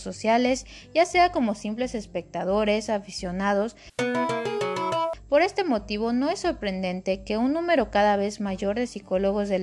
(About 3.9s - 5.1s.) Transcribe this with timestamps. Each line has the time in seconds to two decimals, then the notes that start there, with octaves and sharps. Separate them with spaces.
3.99 B3
4.15 E4
4.29 A#3
4.45 G#4
4.61 F#3
4.76 E4
4.92 E4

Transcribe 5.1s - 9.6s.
Por este motivo no es sorprendente que un número cada vez mayor de psicólogos del